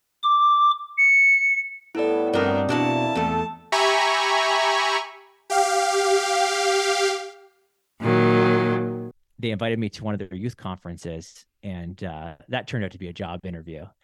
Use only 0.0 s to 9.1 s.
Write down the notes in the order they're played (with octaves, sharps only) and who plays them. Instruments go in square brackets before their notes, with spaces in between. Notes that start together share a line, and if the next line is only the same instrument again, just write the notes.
[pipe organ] D6
[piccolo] C#7
[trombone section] A2 G3 B3 [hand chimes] E4 D5 [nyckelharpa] A4
[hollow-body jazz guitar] G2 A#4 [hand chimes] C4 D5 [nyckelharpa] D4 D#4
[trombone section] E2 A#3 E4 [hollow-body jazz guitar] B2 D4 F#4 [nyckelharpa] A5
[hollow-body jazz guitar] E2 A3 [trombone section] A4
[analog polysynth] G4 E5 G#5 A#5 B5 C#6
[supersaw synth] G4 F5
[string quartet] A#2 D#3 F#3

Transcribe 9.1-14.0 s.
They invited me to one of their youth conferences, and uh, that turned out to be a job interview.